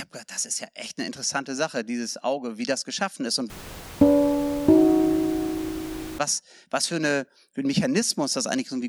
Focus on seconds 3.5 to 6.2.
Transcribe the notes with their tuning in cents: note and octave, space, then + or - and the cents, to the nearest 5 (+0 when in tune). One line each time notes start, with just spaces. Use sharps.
D4 -35 B4 +0
D#4 +30 F#4 +0